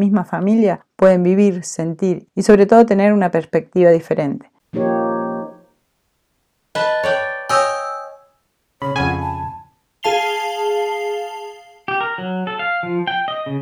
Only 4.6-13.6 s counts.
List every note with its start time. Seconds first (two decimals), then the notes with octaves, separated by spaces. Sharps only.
4.73 F3 A#3 D#4 G4 C#5
6.75 B4 D#5 A5
7.03 C#5 D5 G5
7.49 C#5 D#5 G5 G#5 D#6 E6
8.82 C#3 C#5 B5
8.96 F2 C#3 F#5 G#5
9.21 A5
10.03 G#4 F5 A5 C7 F7 G7
11.88 G4
12.01 A#4
12.18 F#3
12.47 A4
12.59 F5
12.83 F3
13.07 G5
13.28 D#5
13.46 C#3